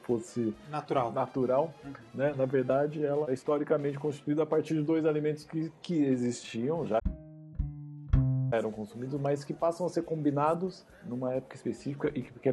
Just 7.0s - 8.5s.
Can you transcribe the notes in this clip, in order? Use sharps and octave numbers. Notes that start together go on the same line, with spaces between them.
D#3
D3
C3